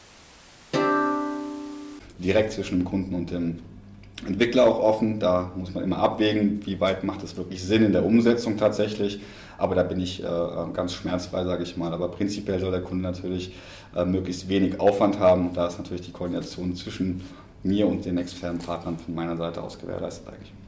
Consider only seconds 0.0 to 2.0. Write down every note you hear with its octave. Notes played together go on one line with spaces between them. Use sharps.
C4 D4 G4 E5